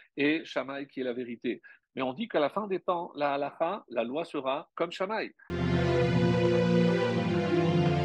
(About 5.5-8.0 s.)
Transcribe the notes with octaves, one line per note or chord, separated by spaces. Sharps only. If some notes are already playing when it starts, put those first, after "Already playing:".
Already playing: E2 C3 F3 F4
B4
A#2 F3 B4
A#2 F3
G4
G2 E3 F4
F2 D3 F3